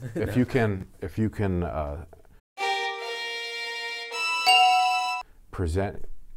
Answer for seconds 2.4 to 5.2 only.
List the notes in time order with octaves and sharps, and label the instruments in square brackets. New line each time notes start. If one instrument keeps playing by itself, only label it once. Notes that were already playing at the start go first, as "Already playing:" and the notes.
[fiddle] G4 A#4
A#4 F5
B5 E6
[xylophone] F#5 F7